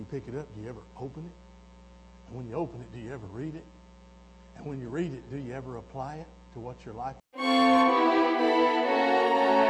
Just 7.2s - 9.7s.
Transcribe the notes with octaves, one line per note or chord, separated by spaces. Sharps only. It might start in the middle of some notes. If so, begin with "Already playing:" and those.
C4 F4 A4 C#6
B3 E4 G4
B3 E4 A4 B5
A#3 C#4 F#4 A4 A#5
A3 C#4 F#4 A4